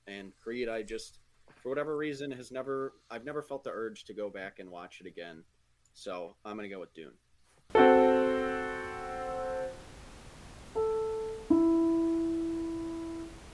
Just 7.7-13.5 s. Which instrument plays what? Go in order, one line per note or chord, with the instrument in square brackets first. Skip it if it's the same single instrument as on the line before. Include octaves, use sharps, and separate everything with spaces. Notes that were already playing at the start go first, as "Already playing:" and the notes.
[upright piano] C4 F#4 A4
[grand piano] A4
E4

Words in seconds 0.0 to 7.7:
And Creed, I just for whatever reason has never I've never felt the urge to go back and watch it again. So I'm gonna go with Dune.